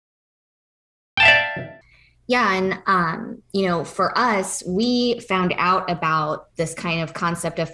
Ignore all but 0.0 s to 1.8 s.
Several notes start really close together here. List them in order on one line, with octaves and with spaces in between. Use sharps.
G5 A5 F5 E5 D5